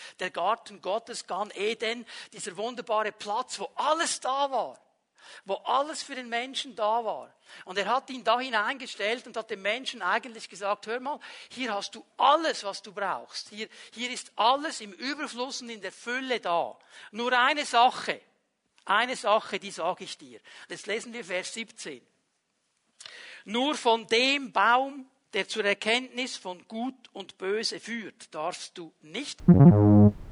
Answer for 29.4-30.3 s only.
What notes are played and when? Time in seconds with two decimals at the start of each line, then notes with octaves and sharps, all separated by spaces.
29.48 F3
29.54 F#2
29.60 C#3
29.65 F3
29.71 G#2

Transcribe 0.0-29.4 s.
der Garten Gottes, Gan Eden, dieser wunderbare Platz, wo alles da war wo alles für den Menschen da war. Und er hat ihn da hineingestellt und hat dem Menschen eigentlich gesagt, hör mal, hier hast du alles, was du brauchst. Hier, hier ist alles im Überfluss und in der Fülle da. Nur eine Sache, eine Sache, die sage ich dir. Jetzt lesen wir Vers 17. Nur von dem Baum, der zur Erkenntnis von Gut und Böse führt, darfst du nicht